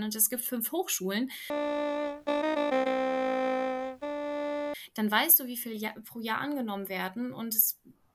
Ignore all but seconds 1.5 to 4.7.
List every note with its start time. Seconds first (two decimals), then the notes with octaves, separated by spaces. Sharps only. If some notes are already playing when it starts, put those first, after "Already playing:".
Already playing: D4
2.27 D4
2.42 D#4
2.56 D4
2.71 C4
2.86 C4
4.02 D4